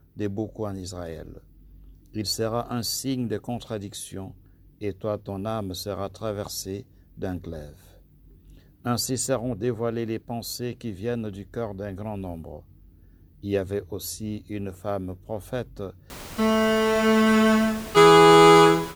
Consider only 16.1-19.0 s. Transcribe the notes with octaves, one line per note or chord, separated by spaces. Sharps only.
A3
E3 G#4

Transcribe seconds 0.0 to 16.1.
de beaucoup en Israël. Il sera un signe de contradiction, et toi ton âme sera traversée d'un glaive. Ainsi seront dévoilées les pensées qui viennent du cœur d'un grand nombre. Il y avait aussi une femme prophète,